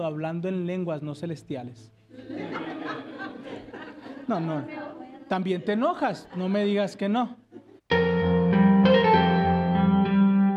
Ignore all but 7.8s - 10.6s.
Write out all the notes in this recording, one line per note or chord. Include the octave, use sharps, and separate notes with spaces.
F2 A#4
F2
G3
F2 C5
A#4
A4
F2 G4
F2
G3
G3